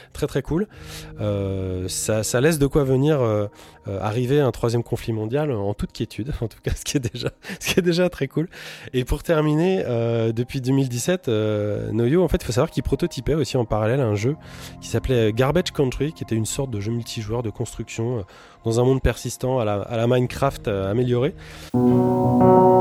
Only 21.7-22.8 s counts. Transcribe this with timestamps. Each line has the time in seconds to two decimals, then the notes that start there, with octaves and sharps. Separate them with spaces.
21.74 B2
21.91 F#3
22.07 F#3
22.24 B2
22.40 F#3
22.57 F#3